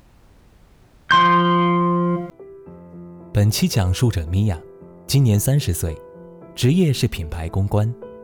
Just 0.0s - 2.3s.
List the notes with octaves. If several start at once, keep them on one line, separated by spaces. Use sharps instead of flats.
F3 C6 G6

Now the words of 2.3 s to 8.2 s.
本期讲述者米娅，今年三十岁，职业是品牌公关，